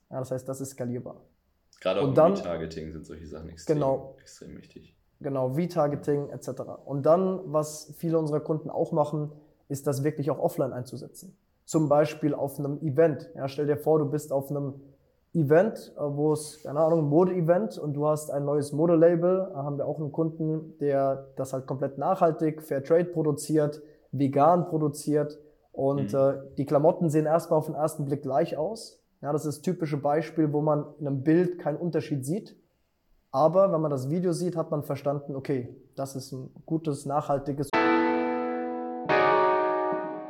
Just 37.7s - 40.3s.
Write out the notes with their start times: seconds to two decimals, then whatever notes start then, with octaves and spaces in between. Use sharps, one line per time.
37.73 B3 E4 A4 A5
39.09 D#4 F#4 G#4 C#5 D5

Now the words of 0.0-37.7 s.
Ja, das heißt, das ist skalierbar. Gerade auch und dann, Retargeting sind solche Sachen extrem, genau, extrem wichtig. Genau, Retargeting etc. Und dann, was viele unserer Kunden auch machen, ist das wirklich auch offline einzusetzen. Zum Beispiel auf einem Event. Ja, stell dir vor, du bist auf einem Event, äh, wo es, keine Ahnung, Mode-Event und du hast ein neues Modelabel. Da haben wir auch einen Kunden, der das halt komplett nachhaltig, Fair Trade produziert, vegan produziert. Und mhm. äh, die Klamotten sehen erstmal auf den ersten Blick gleich aus. Ja, das ist das typische Beispiel, wo man in einem Bild keinen Unterschied sieht. Aber wenn man das Video sieht, hat man verstanden, okay, das ist ein gutes, nachhaltiges